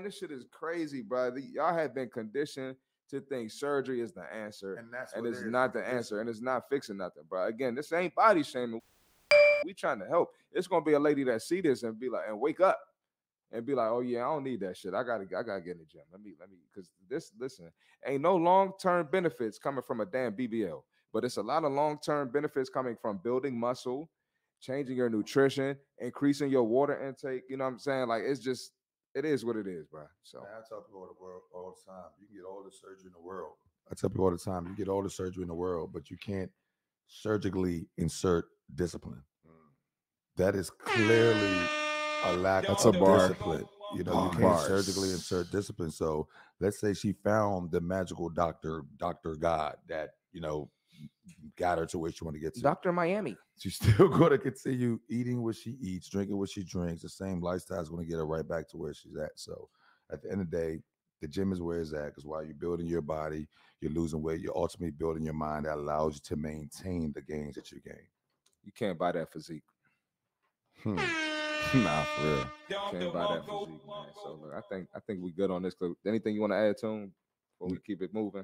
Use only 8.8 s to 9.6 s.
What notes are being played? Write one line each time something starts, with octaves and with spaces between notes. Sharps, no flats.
D5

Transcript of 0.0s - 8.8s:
This shit is crazy, bro. The- Y'all have been conditioned to think surgery is the answer, and, and that's what it it's not the answer, and it's not fixing nothing, bro. Again, this ain't body shaming.